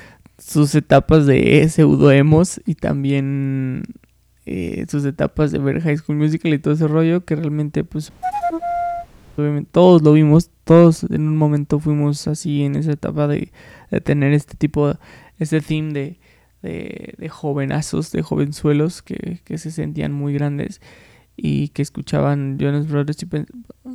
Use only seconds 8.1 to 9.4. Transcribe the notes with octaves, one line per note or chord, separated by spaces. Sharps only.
F#5
G#5
F5
E4
F5